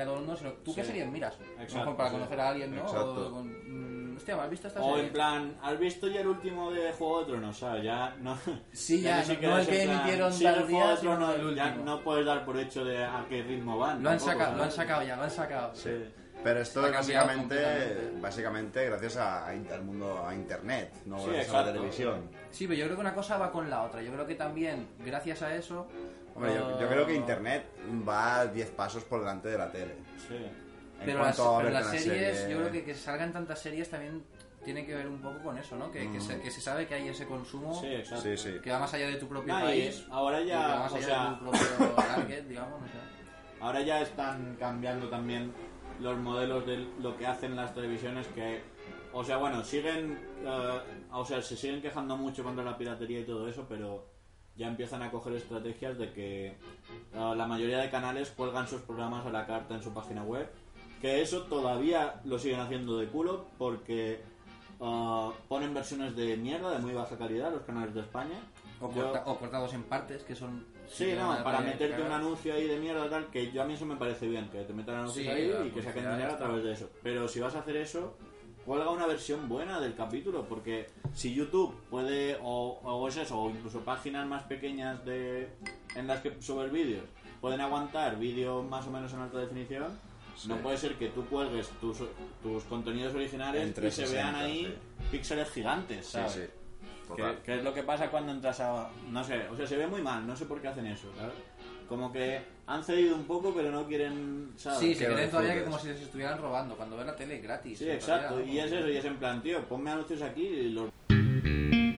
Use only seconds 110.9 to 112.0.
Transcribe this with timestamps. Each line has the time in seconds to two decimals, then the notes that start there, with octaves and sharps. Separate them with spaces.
111.10 G#2 C3
111.26 C3
111.44 D2
111.72 A#3